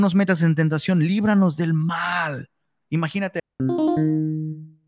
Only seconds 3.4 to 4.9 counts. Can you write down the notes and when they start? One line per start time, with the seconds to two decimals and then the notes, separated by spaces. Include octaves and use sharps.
3.60 C3
3.69 F4
3.78 D#4
3.87 F4
3.97 D#3